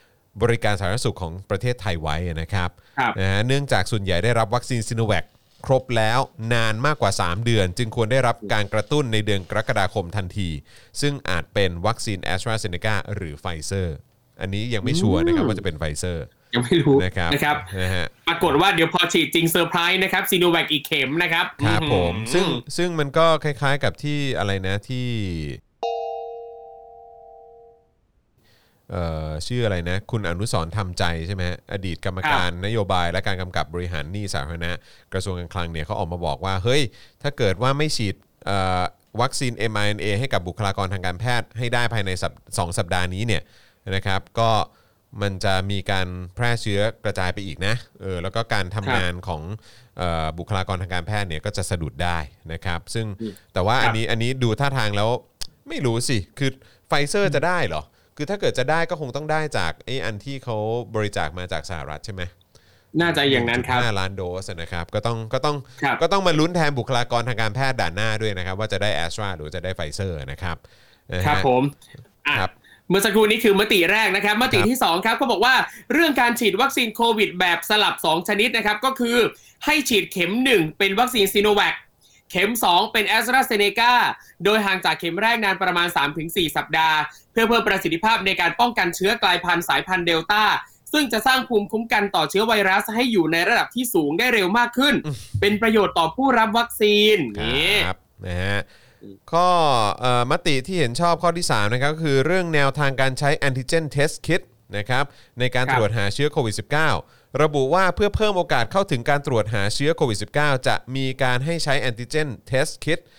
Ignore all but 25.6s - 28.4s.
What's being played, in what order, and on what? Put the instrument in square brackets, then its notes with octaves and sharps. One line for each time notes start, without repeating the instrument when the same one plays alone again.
[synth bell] A#4 E5 F5 G5